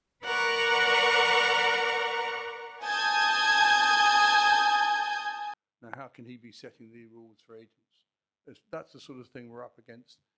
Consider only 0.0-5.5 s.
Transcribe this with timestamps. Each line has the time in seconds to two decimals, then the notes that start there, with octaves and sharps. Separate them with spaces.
0.24 A#4 B4 D5 F#5 A#5 C#6
2.83 G#5 A5 D#6 G6 G#6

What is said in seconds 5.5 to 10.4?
Now, how can he be setting the rules for agents? That's, the sort of thing we're up against